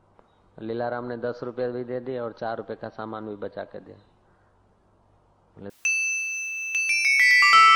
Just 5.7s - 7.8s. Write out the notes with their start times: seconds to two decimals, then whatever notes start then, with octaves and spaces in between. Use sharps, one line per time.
5.85 E7
6.75 E7
6.89 D7
7.05 C#7
7.20 B6
7.31 B6
7.42 D6
7.53 E6